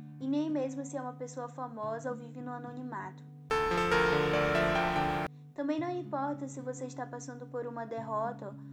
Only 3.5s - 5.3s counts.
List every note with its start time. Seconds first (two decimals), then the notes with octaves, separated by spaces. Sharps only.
3.51 D2 A4
3.71 F3
3.78 A4
3.91 D2 A#4
4.13 D3
4.33 D2 D5
4.55 F3 E5
4.75 D2 G5
4.96 D3 G5